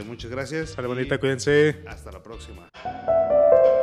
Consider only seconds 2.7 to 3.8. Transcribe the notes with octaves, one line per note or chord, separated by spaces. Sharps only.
F#5
E5
D5
C5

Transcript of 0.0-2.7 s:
Muchas gracias. Bonita, cuídense. Hasta la próxima.